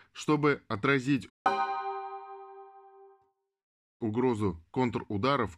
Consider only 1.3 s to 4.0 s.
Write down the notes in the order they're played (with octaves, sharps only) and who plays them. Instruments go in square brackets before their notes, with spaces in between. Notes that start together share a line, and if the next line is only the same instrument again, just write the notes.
[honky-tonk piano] G4 G5 A#5 C6 D#6 F#6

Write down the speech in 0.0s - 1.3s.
чтобы отразить